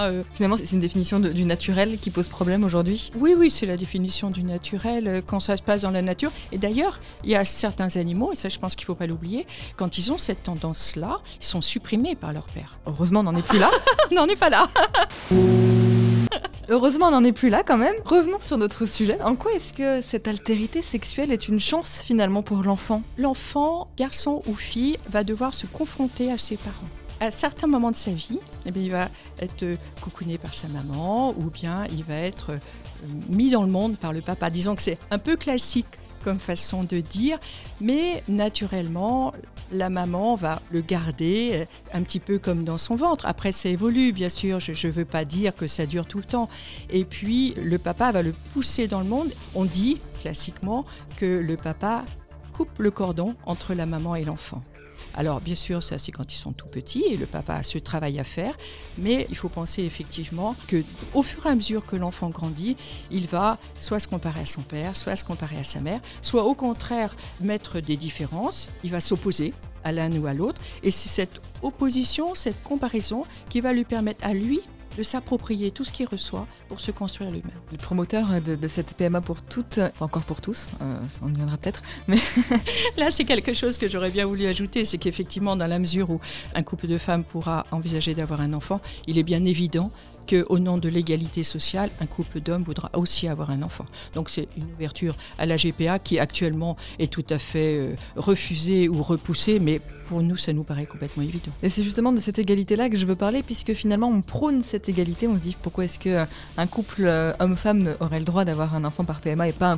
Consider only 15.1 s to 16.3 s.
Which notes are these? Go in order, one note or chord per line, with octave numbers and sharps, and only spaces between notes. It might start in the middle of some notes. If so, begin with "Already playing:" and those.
A#2 F#3